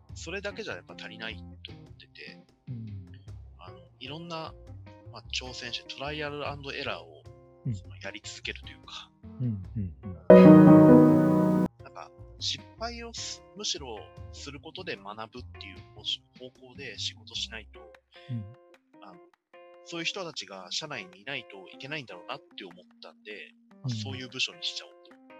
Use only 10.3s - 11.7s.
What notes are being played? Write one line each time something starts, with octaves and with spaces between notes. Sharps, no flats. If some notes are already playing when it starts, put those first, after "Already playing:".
Already playing: F#3 B4 D#5
D#3
D#3
B3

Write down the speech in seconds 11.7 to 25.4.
なんか、失敗をすむしろすることで学ぶっていう方方向で仕事しないと、うんあの、そういう人たちが社内にいないといけないんだろうなって思ったんで、うんそういう部署にしちゃおうと。